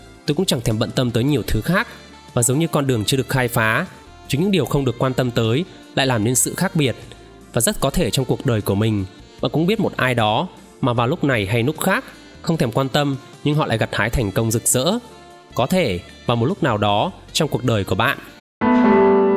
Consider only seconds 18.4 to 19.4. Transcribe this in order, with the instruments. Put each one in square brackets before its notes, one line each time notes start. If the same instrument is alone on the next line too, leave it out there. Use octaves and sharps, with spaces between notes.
[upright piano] A3 [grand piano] B3
[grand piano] G3 [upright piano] A3